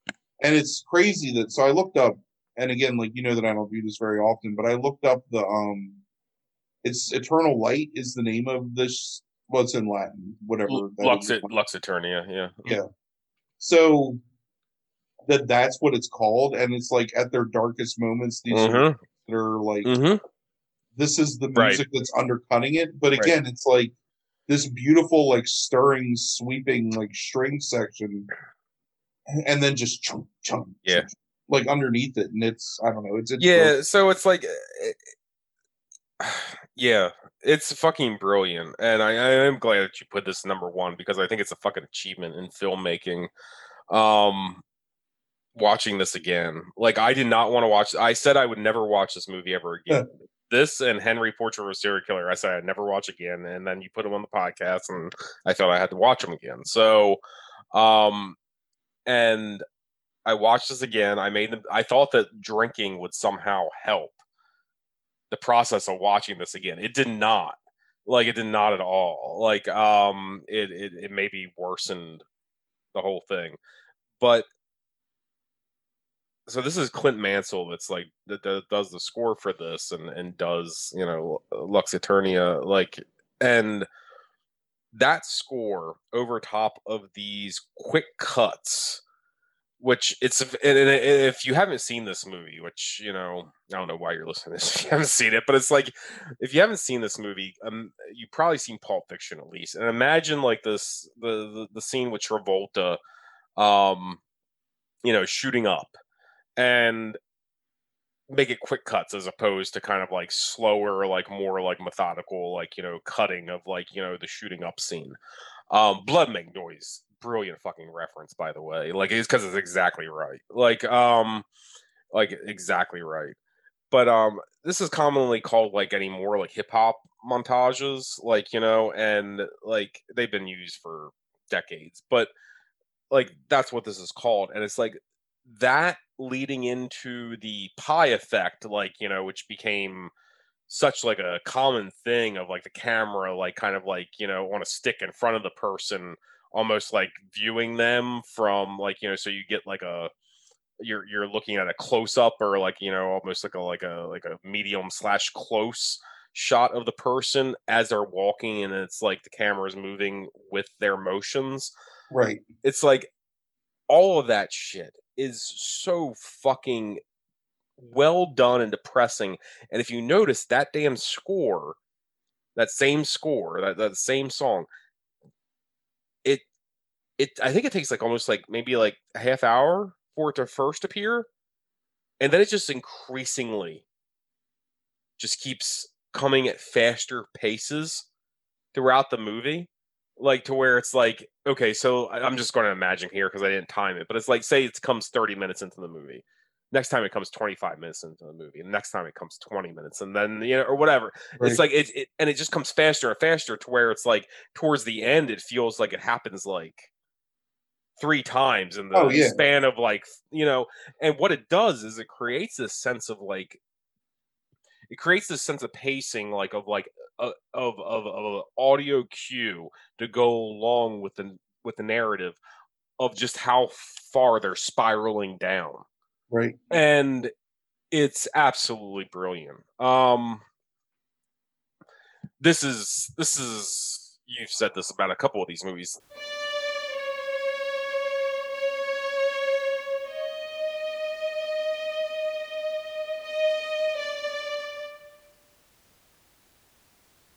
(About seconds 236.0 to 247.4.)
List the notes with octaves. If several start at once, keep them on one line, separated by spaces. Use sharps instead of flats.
D5
C#5
C#5
D#5
D#5
D5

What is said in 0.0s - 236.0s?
and it's crazy that so i looked up and again like you know that i don't do this very often but i looked up the um it's eternal light is the name of this well it's in latin whatever Lux. Lux Aeterna, yeah. Yeah. so that that's what it's called and it's like at their darkest moments these are, Mm-hmm. are like Mm-hmm. this is the Right. music that's undercutting it but Right. again it's like this beautiful like stirring sweeping like string section and then just chunk chunk Yeah. chunk, like underneath it and it's i don't know it's, it's Yeah, so it's like, uh, yeah, it's fucking brilliant, and I, I am glad that you put this number one because I think it's a fucking achievement in filmmaking. Um, watching this again, like I did not want to watch. I said I would never watch this movie ever again. this and Henry Portrait of a Serial Killer, I said I'd never watch again, and then you put them on the podcast, and I felt I had to watch them again. So, um, and I watched this again. I made them. I thought that drinking would somehow help the process of watching this again. It did not. Like it did not at all. Like um, it it, it maybe worsened the whole thing, but. So this is Clint Mansell that's like that, that does the score for this and and does you know Lux Aeterna like and that score over top of these quick cuts which it's and, if you haven't seen this movie which you know i don't know why you're listening to this if you haven't seen it but it's like if you haven't seen this movie um you've probably seen pulp fiction at least and imagine like this the the, the scene with travolta um you know shooting up and make it quick cuts as opposed to kind of like slower like more like methodical like you know cutting of like you know the shooting up scene. Um blood make noise brilliant fucking reference by the way. Like it's because it's exactly right. Like um like exactly right. But um, this is commonly called like any more like hip hop montages, like you know, and like they've been used for decades, but like that's what this is called, and it's like that leading into the pie effect, like you know, which became such like a common thing of like the camera like kind of like you know on a stick in front of the person almost like viewing them from like you know so you get like a you're you're looking at a close up or like you know almost like a like a like a medium slash close shot of the person as they're walking and it's like the camera is moving with their motions. Right. It's like all of that shit is so fucking well done and depressing. And if you notice that damn score, that same score, that, that same song, it it I think it takes like almost like maybe like a half hour for it to first appear. And then it just increasingly just keeps coming at faster paces throughout the movie. Like to where it's like, okay, so I'm just going to imagine here because I didn't time it, but it's like, say it comes 30 minutes into the movie next time it comes 25 minutes into the movie and next time it comes 20 minutes and then you know or whatever right. it's like it, it, and it just comes faster and faster to where it's like towards the end it feels like it happens like three times in the oh, yeah. span of like you know and what it does is it creates this sense of like it creates this sense of pacing like of like uh, of of of audio cue to go along with the with the narrative of just how far they're spiraling down Right. And it's absolutely brilliant. Um this is this is you've said this about a couple of these movies.